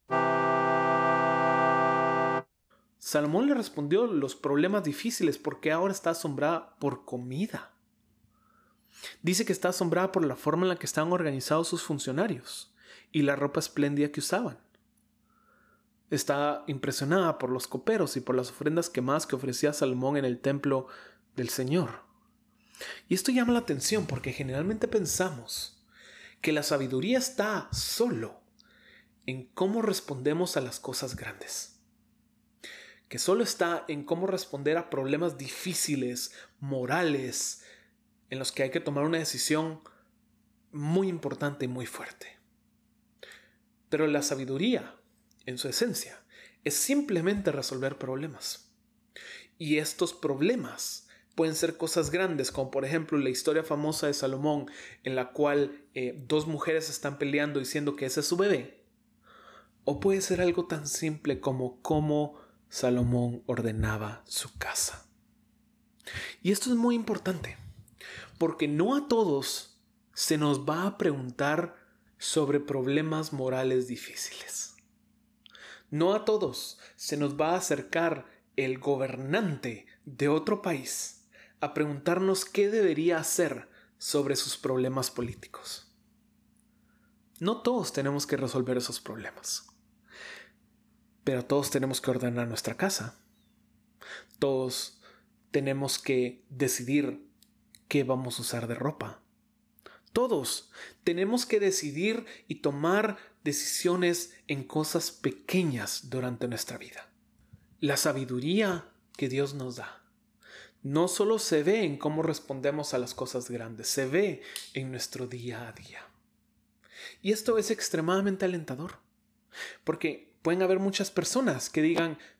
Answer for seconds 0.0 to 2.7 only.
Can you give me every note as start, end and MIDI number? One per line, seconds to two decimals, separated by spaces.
0.10 2.38 48
0.10 2.38 52
0.10 2.38 67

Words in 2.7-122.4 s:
Salomón le respondió los problemas difíciles porque ahora está asombrada por comida. Dice que está asombrada por la forma en la que estaban organizados sus funcionarios y la ropa espléndida que usaban. Está impresionada por los coperos y por las ofrendas quemadas que ofrecía Salomón en el templo del Señor. Y esto llama la atención porque generalmente pensamos que la sabiduría está solo en cómo respondemos a las cosas grandes. Que solo está en cómo responder a problemas difíciles, morales, en los que hay que tomar una decisión muy importante y muy fuerte. Pero la sabiduría en su esencia, es simplemente resolver problemas. Y estos problemas pueden ser cosas grandes, como por ejemplo la historia famosa de Salomón, en la cual eh, dos mujeres están peleando diciendo que ese es su bebé. O puede ser algo tan simple como cómo Salomón ordenaba su casa. Y esto es muy importante, porque no a todos se nos va a preguntar sobre problemas morales difíciles. No a todos se nos va a acercar el gobernante de otro país a preguntarnos qué debería hacer sobre sus problemas políticos. No todos tenemos que resolver esos problemas, pero todos tenemos que ordenar nuestra casa. Todos tenemos que decidir qué vamos a usar de ropa. Todos tenemos que decidir y tomar decisiones en cosas pequeñas durante nuestra vida. La sabiduría que Dios nos da no solo se ve en cómo respondemos a las cosas grandes, se ve en nuestro día a día. Y esto es extremadamente alentador, porque pueden haber muchas personas que digan,